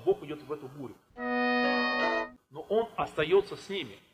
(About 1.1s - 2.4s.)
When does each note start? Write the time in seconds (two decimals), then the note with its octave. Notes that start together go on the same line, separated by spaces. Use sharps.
1.20 B3 D#5
1.63 G2 C#5
1.99 E4 A4 B4